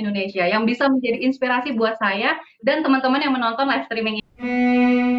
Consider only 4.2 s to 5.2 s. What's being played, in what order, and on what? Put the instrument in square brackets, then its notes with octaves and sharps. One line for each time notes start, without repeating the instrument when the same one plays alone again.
[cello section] B3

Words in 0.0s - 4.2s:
Indonesia yang bisa menjadi inspirasi buat saya dan teman-teman yang menonton live streaming